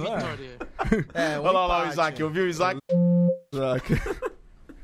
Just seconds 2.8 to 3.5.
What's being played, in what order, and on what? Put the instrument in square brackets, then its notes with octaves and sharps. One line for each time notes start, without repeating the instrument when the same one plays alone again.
[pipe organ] F3